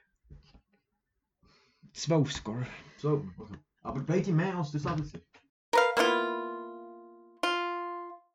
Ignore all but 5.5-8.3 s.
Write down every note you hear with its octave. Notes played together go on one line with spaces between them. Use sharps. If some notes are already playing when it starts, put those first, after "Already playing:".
A#4 B4 F5
A#3 B3 E4 F4
F4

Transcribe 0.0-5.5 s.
12 Score. So, okay. Aber beide mehr als der Sabitzer.